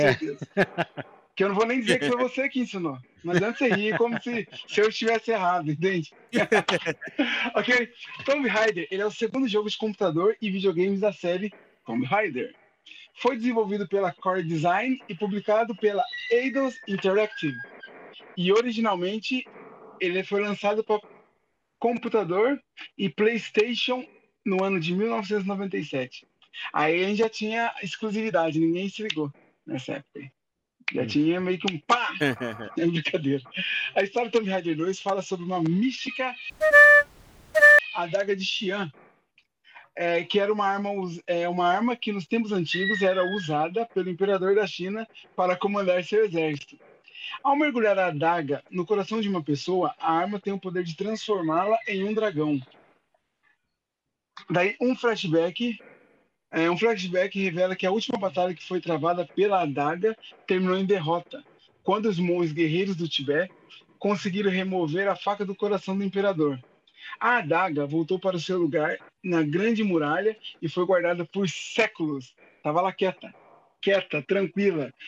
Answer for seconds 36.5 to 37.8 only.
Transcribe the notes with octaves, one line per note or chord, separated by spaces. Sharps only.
D#5
D5
D#5
D5